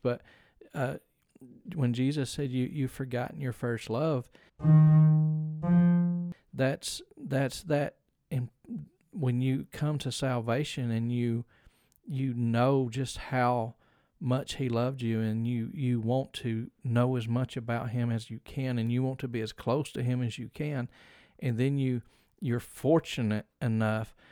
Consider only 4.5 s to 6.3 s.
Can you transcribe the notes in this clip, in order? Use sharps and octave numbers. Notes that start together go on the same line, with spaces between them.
D#3
F3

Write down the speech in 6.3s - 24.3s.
that's that's that and when you come to salvation and you you know just how much he loved you and you you want to know as much about him as you can and you want to be as close to him as you can and then you you're fortunate enough